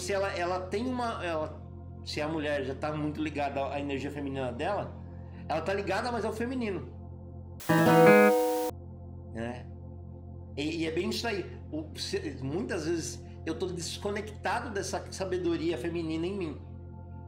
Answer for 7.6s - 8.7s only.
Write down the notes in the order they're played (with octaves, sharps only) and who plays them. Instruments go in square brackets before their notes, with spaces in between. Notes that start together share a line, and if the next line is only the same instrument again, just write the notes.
[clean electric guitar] E3 [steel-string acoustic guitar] D#4
[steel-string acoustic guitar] E4
[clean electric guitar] E3 [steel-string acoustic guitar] B3 D#4
[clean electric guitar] G#3